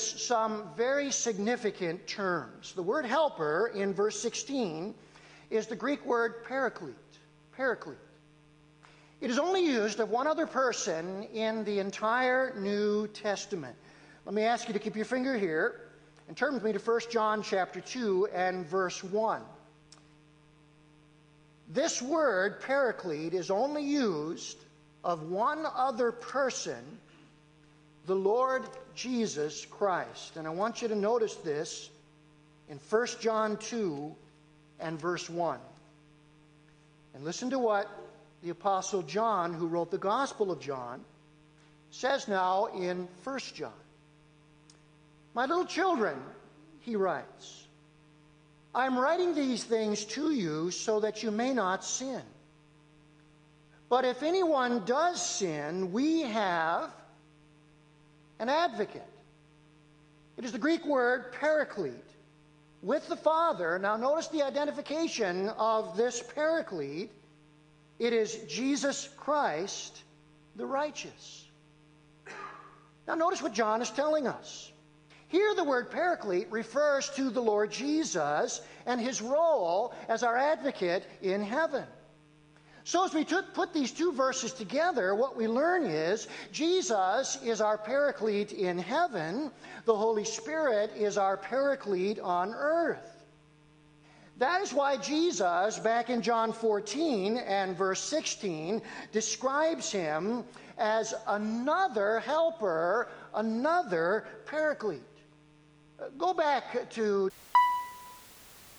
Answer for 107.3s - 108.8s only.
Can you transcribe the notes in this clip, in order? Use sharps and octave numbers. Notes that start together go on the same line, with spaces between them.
B5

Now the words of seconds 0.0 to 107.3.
some very significant terms. The word helper in verse 16 is the Greek word paraclete. Paraclete. It is only used of one other person in the entire New Testament. Let me ask you to keep your finger here and turn with me to 1 John chapter 2 and verse 1. This word, paraclete, is only used of one other person, the Lord Jesus Christ. And I want you to notice this in 1 John 2 and verse 1. And listen to what the Apostle John, who wrote the Gospel of John, says now in 1 John. My little children, he writes, I'm writing these things to you so that you may not sin. But if anyone does sin, we have an advocate. It is the Greek word paraclete with the Father. Now, notice the identification of this paraclete it is Jesus Christ, the righteous. Now, notice what John is telling us. Here, the word paraclete refers to the Lord Jesus and his role as our advocate in heaven. So, as we took, put these two verses together, what we learn is Jesus is our paraclete in heaven, the Holy Spirit is our paraclete on earth. That is why Jesus, back in John 14 and verse 16, describes him as another helper, another paraclete. Go back to